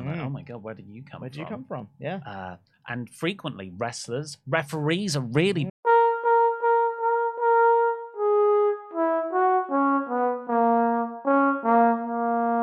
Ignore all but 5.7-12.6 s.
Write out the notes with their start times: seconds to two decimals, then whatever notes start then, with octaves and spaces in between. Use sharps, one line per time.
5.86 A#4
6.24 A#4
6.62 A#4
7.01 A#4
7.39 A#4
8.17 G#4
8.94 E4
9.33 F#4
9.71 C#4
10.09 B3
10.49 A#3
11.25 C#4
11.64 A#3
12.02 A#3